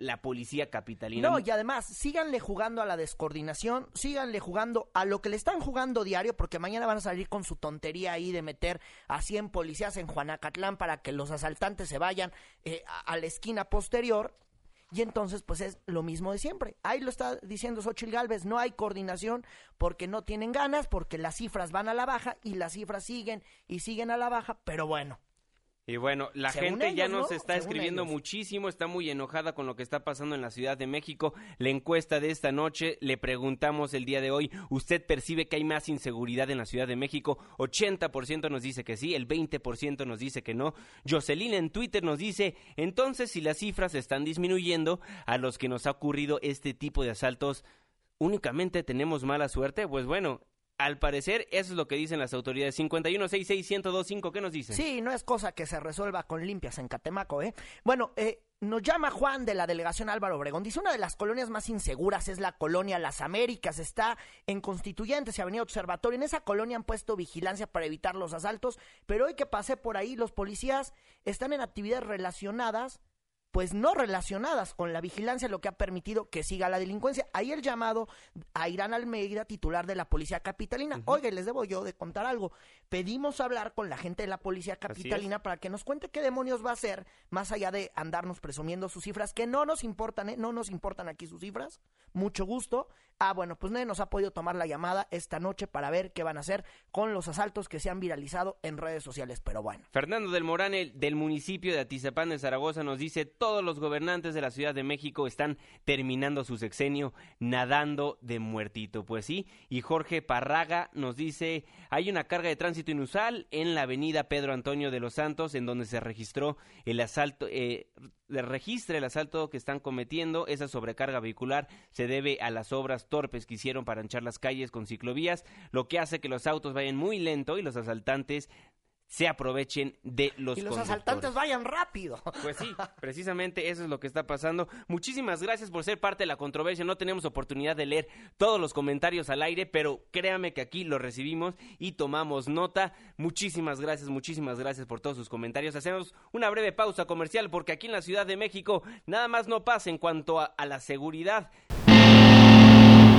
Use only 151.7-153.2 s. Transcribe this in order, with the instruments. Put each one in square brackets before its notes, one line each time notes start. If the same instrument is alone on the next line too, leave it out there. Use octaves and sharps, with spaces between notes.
[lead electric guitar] A2 C4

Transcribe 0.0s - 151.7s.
la policía capitalina. No, y además, síganle jugando a la descoordinación, síganle jugando a lo que le están jugando diario, porque mañana van a salir con su tontería ahí de meter a 100 policías en Juanacatlán para que los asaltantes se vayan eh, a la esquina posterior y entonces, pues es lo mismo de siempre. Ahí lo está diciendo Xochitl Galvez, no hay coordinación porque no tienen ganas, porque las cifras van a la baja y las cifras siguen y siguen a la baja, pero bueno, y bueno, la gente ya nos está escribiendo muchísimo, está muy enojada con lo que está pasando en la Ciudad de México. La encuesta de esta noche, le preguntamos el día de hoy, ¿usted percibe que hay más inseguridad en la Ciudad de México? 80% nos dice que sí, el 20% nos dice que no. Jocelyn en Twitter nos dice, entonces si las cifras están disminuyendo a los que nos ha ocurrido este tipo de asaltos, únicamente tenemos mala suerte, pues bueno, al parecer, eso es lo que dicen las autoridades. 5166125, ¿qué nos dicen? Sí, no es cosa que se resuelva con limpias en Catemaco, ¿eh? Bueno, eh, nos llama Juan de la delegación Álvaro Obregón. Dice, una de las colonias más inseguras es la colonia Las Américas. Está en Constituyentes y Avenida Observatorio. En esa colonia han puesto vigilancia para evitar los asaltos, pero hoy que pasé por ahí, los policías están en actividades relacionadas pues no relacionadas con la vigilancia, lo que ha permitido que siga la delincuencia. Ahí el llamado a Irán Almeida, titular de la Policía Capitalina. Oiga, les debo yo de contar algo. Pedimos hablar con la gente de la Policía Capitalina para que nos cuente qué demonios va a hacer, más allá de andarnos presumiendo sus cifras, que no nos importan, ¿eh? No nos importan aquí sus cifras. Mucho gusto. Ah, bueno, pues nadie nos ha podido tomar la llamada esta noche para ver qué van a hacer con los asaltos que se han viralizado en redes sociales, pero bueno. Fernando del Morane, del municipio de Atizapán de Zaragoza, nos dice todos los gobernantes de la Ciudad de México están terminando su sexenio nadando de muertito. Pues sí, y Jorge Parraga nos dice, hay una carga de tránsito inusual en la avenida Pedro Antonio de los Santos, en donde se registró el asalto, eh, registra el asalto que están cometiendo. Esa sobrecarga vehicular se debe a las obras torpes que hicieron para anchar las calles con ciclovías, lo que hace que los autos vayan muy lento y los asaltantes se aprovechen de los Y los asaltantes vayan rápido. Pues sí, precisamente eso es lo que está pasando. Muchísimas gracias por ser parte de la controversia. No tenemos oportunidad de leer todos los comentarios al aire, pero créame que aquí los recibimos y tomamos nota. Muchísimas gracias, muchísimas gracias por todos sus comentarios. Hacemos una breve pausa comercial porque aquí en la Ciudad de México nada más no pasa en cuanto a, a la seguridad.